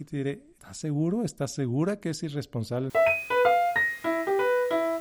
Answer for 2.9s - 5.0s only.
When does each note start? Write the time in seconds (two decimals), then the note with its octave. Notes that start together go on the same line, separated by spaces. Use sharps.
2.95 E5
3.06 D#7
3.30 B4
3.45 F5
3.76 A#6
4.04 E4
4.27 G4
4.39 B4
4.71 E4